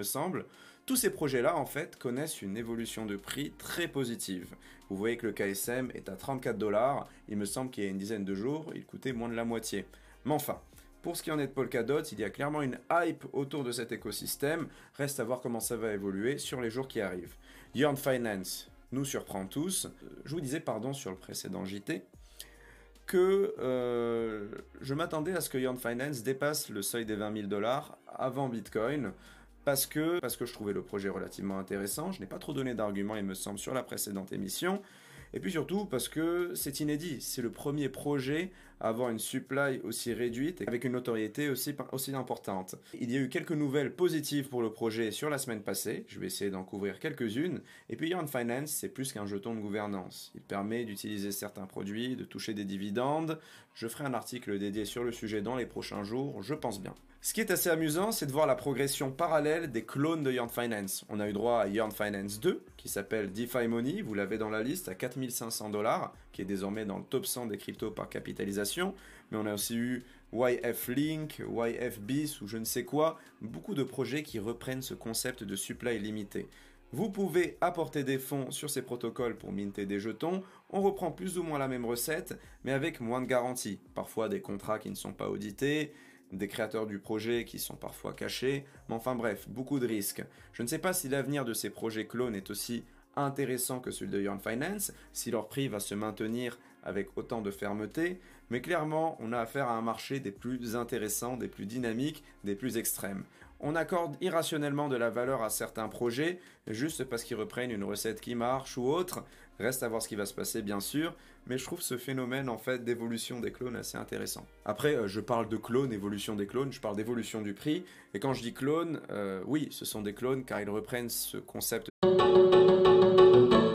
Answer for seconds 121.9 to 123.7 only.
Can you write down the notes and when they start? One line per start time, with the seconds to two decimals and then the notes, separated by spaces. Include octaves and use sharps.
122.03 F#3
122.19 C#4 F#4 A4
122.35 F#3
122.52 C#4 F#4 A4
122.68 F#3
122.85 C#4 F#4 A4
123.02 F#3
123.18 C#4 F#4 A4
123.34 B2
123.51 A3 E4 A4 C#5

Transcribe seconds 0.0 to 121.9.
semble, tous ces projets-là, en fait, connaissent une évolution de prix très positive. Vous voyez que le KSM est à 34 dollars. Il me semble qu'il y a une dizaine de jours, il coûtait moins de la moitié. Mais enfin, pour ce qui en est de Polkadot, il y a clairement une hype autour de cet écosystème. Reste à voir comment ça va évoluer sur les jours qui arrivent. Yarn Finance nous surprend tous. Je vous disais, pardon, sur le précédent JT, que euh, je m'attendais à ce que Yarn Finance dépasse le seuil des 20 000 dollars avant Bitcoin. Parce que, parce que je trouvais le projet relativement intéressant. Je n'ai pas trop donné d'arguments, il me semble, sur la précédente émission. Et puis surtout parce que c'est inédit. C'est le premier projet à avoir une supply aussi réduite et avec une notoriété aussi, aussi importante. Il y a eu quelques nouvelles positives pour le projet sur la semaine passée. Je vais essayer d'en couvrir quelques-unes. Et puis Yarn Finance, c'est plus qu'un jeton de gouvernance. Il permet d'utiliser certains produits, de toucher des dividendes. Je ferai un article dédié sur le sujet dans les prochains jours, je pense bien. Ce qui est assez amusant, c'est de voir la progression parallèle des clones de Yarn Finance. On a eu droit à Yarn Finance 2, qui s'appelle DeFi Money, vous l'avez dans la liste, à 4500 dollars, qui est désormais dans le top 100 des cryptos par capitalisation. Mais on a aussi eu YF Link, YF BIS ou je ne sais quoi, beaucoup de projets qui reprennent ce concept de supply limité. Vous pouvez apporter des fonds sur ces protocoles pour minter des jetons. On reprend plus ou moins la même recette, mais avec moins de garanties. Parfois des contrats qui ne sont pas audités, des créateurs du projet qui sont parfois cachés, mais enfin bref, beaucoup de risques. Je ne sais pas si l'avenir de ces projets clones est aussi intéressant que celui de Yarn Finance, si leur prix va se maintenir avec autant de fermeté, mais clairement, on a affaire à un marché des plus intéressants, des plus dynamiques, des plus extrêmes. On accorde irrationnellement de la valeur à certains projets, juste parce qu'ils reprennent une recette qui marche ou autre. Reste à voir ce qui va se passer, bien sûr, mais je trouve ce phénomène en fait d'évolution des clones assez intéressant. Après, euh, je parle de clones, évolution des clones, je parle d'évolution du prix, et quand je dis clones, euh, oui, ce sont des clones car ils reprennent ce concept